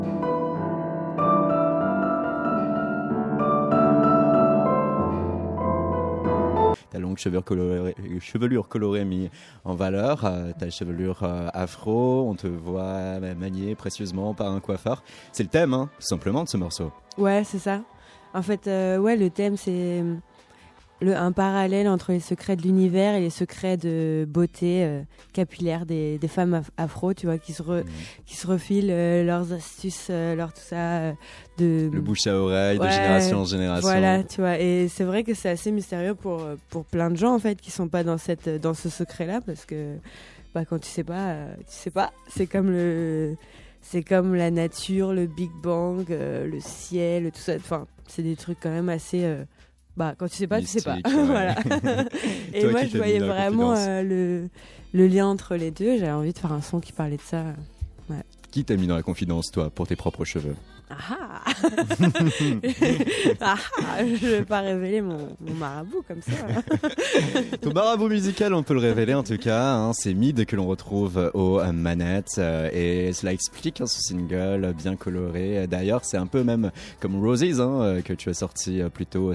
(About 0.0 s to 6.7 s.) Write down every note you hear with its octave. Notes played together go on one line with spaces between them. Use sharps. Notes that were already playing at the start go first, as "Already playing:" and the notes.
Already playing: G1 G2 E3
B4 B5
G1 G2 E3
G1 G2 E3 D5 D6
E5 E6
G1 G2 E3 F5 F6
E5 E6
F5 F6
E1 D2 D3 E5 E6
F5 F6
E1 D2 D3
D5 D6
E1 D2 D3 E5 E6
E5 E6
E1 D2 D3 E5 E6
C5 C6
F1 F2 E3
B5
F1 F2 E3 C5 C6
B4 B5
F1 F2 E3 B4 B5
A4 A5